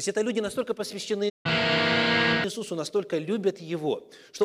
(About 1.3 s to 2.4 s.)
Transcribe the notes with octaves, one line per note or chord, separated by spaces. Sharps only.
E3 A#3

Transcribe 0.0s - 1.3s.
есть это люди настолько посвящены